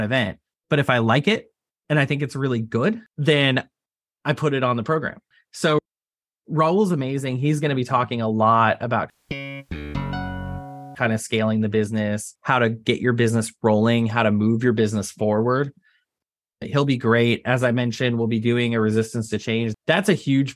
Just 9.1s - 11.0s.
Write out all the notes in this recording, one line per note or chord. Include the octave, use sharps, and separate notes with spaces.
C#3
D2
F#1 C#3
F#5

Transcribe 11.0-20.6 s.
kind of scaling the business, how to get your business rolling, how to move your business forward. He'll be great. As I mentioned, we'll be doing a resistance to change. That's a huge